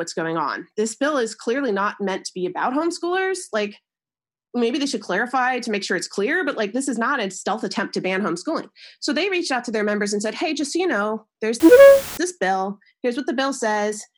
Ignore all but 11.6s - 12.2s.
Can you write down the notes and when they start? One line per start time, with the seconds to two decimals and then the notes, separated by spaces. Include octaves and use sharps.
11.63 E4
11.70 B4
11.78 C#5